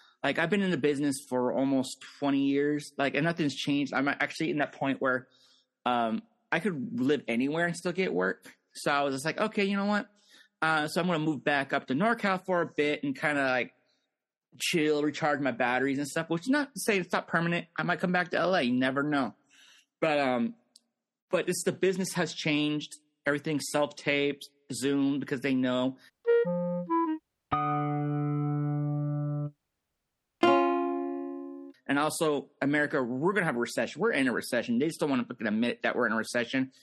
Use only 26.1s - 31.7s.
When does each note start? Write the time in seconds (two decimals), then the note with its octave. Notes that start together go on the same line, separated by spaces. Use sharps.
26.27 A#4
26.45 F3
26.89 E4
27.06 D#4
27.52 D3 F#5 D#6
30.43 C#4 F4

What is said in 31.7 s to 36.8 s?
And also, America, we're going to have a recession. We're in a recession. They just don't want to admit that we're in a recession.